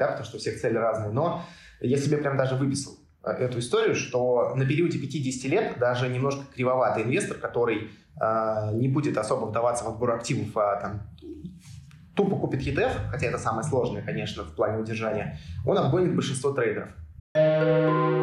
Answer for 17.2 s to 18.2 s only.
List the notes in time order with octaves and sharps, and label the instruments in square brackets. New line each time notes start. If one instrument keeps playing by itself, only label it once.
[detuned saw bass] D#3 [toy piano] D#5
[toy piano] B4
F#4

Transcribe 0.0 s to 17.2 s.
да, потому что у всех цели разные, но я себе прям даже выписал эту историю, что на периоде 50 лет даже немножко кривоватый инвестор, который а, не будет особо вдаваться в отбор активов, а там тупо купит ETF, хотя это самое сложное, конечно, в плане удержания, он обгонит большинство трейдеров.